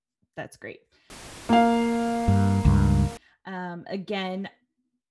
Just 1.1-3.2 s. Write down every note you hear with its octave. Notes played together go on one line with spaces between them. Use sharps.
A#3 F5
G2
C#2 G2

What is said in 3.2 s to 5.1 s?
Um, again,